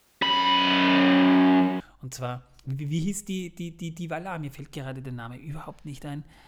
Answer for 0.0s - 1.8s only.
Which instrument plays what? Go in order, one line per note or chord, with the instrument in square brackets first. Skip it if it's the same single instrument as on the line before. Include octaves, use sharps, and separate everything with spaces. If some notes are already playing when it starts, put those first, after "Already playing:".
[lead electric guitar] F#2 B5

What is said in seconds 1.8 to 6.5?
Und zwar, wie, wie hieß die, die, die, die Valar? Mir fällt gerade der Name überhaupt nicht ein.